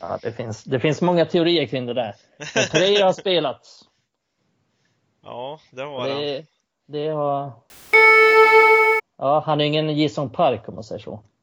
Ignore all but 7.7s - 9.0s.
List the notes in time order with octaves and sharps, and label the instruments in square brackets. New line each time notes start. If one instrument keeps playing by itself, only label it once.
[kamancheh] A4 [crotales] C#7